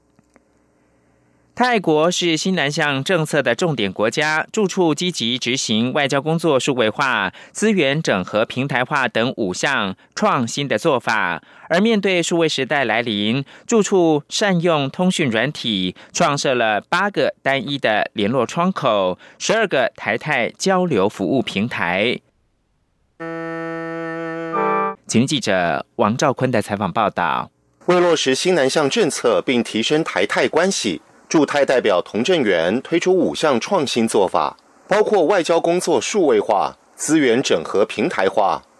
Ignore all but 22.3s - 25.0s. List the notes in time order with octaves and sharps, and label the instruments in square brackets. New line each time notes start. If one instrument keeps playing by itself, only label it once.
[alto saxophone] E3
[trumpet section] G3 A4 D6